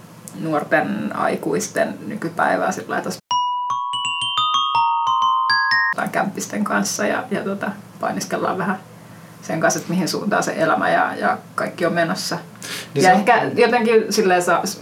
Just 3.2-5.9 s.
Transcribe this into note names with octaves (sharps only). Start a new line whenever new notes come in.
B5
C#6
F#7
F7
G7
D#6
C#6
A#5
C6
C6
G#6
A#6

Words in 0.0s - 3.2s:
nuorten aikuisten nykypäivää sillä